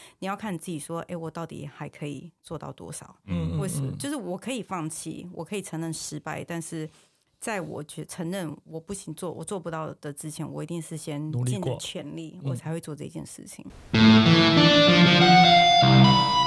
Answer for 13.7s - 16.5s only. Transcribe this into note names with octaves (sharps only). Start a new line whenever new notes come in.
A2
E3
D4
F3
F3
F#5
F5
C2
B5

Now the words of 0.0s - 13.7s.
你要看自己说，哎，我到底还可以做到多少？嗯，为什么？就是我可以放弃，我可以承认失败，但是在我觉承认我不行做，我做不到的之前，我一定是先尽着全力，我才会做这件事情。